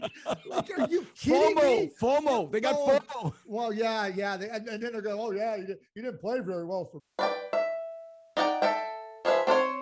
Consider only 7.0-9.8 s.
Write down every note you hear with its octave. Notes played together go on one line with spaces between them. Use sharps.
B4 D5 G5
E5
D#4 D5 F#5 G5
A4 E5 G5
F3 G#4 B4 E5
C4 D4 C5 C#5